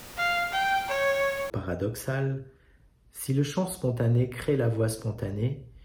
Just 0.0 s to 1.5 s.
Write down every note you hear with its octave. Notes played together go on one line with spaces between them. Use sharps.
F5
G5
C#5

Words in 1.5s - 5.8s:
paradoxal, si le chant spontané crée la voix spontanée,